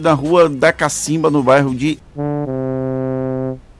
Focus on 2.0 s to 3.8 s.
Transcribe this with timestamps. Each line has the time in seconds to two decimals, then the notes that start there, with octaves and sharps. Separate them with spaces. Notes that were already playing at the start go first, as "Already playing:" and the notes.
2.17 D3
2.46 C3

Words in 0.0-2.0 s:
na rua da Cacimba, no bairro de